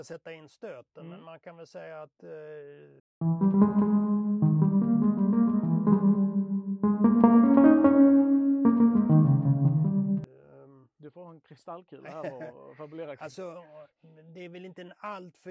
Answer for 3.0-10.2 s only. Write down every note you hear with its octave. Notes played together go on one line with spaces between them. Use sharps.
E3
G3
G3
G#3
G#3
D#3
G3
A#3
G#3
G3
A#3
G#3
E3
G#3
G3
G#3
A#3
A#3
C#4
C#4
D#4
C#4
A#3
A#3
G#3
D#3
C#3
C#3
D#3
G3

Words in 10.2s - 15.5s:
du får en kristallkula här och fabulera. Alltså, det är väl inte en alltför